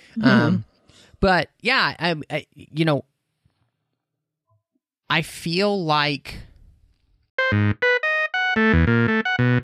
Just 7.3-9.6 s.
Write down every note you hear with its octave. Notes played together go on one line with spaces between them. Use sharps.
C5
G#2
B4
D#5
F#5
A3
E2
A#2
A3
F#5
B2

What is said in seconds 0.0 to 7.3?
Um, but yeah, I, I you know, I feel like